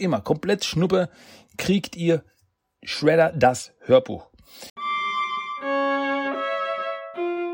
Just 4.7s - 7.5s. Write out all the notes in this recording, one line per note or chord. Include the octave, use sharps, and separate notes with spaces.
C6 D6
C#4 C#5
C#5 E5
F4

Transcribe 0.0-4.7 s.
immer. Komplett Schnuppe kriegt ihr Shredder das Hörbuch.